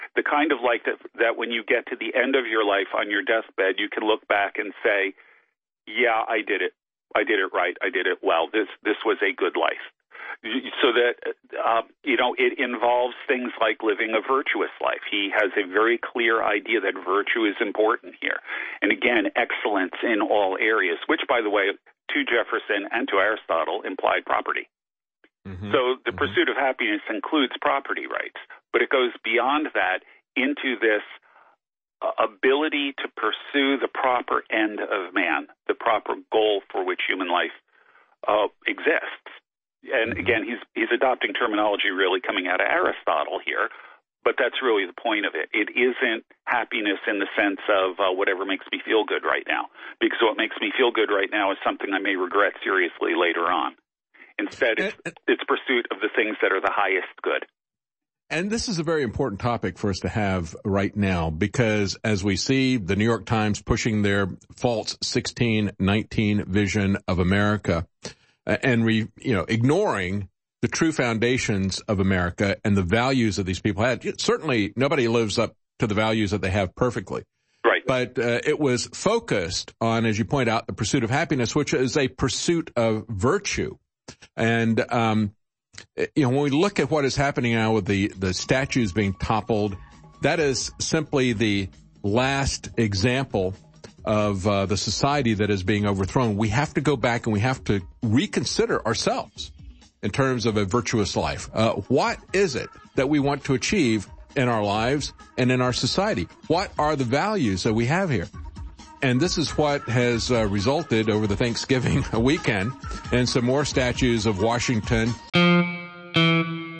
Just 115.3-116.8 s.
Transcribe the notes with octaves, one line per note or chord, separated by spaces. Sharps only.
F3
E3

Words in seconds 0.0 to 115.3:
The kind of life that, that when you get to the end of your life on your deathbed, you can look back and say, yeah, I did it. I did it right. I did it well. This this was a good life. So that uh, you know, it involves things like living a virtuous life. He has a very clear idea that virtue is important here, and again, excellence in all areas. Which, by the way, to Jefferson and to Aristotle, implied property. So the pursuit of happiness includes property rights, but it goes beyond that into this uh, ability to pursue the proper end of man, the proper goal for which human life uh, exists. And again, he's he's adopting terminology really coming out of Aristotle here, but that's really the point of it. It isn't happiness in the sense of uh, whatever makes me feel good right now, because what makes me feel good right now is something I may regret seriously later on. Instead, it's, it's pursuit of the things that are the highest good. And this is a very important topic for us to have right now because as we see the New York Times pushing their false 1619 vision of America uh, and re, you know, ignoring the true foundations of America and the values that these people had. Certainly nobody lives up to the values that they have perfectly. Right. But uh, it was focused on, as you point out, the pursuit of happiness, which is a pursuit of virtue. And, um, you know, when we look at what is happening now with the, the statues being toppled, that is simply the last example of uh, the society that is being overthrown. We have to go back and we have to reconsider ourselves in terms of a virtuous life. Uh, what is it that we want to achieve in our lives and in our society? What are the values that we have here? And this is what has uh, resulted over the Thanksgiving weekend in some more statues of Washington